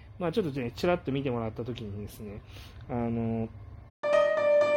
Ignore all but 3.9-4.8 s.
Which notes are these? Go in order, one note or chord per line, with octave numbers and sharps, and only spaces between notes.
D5
D#5
D5
D5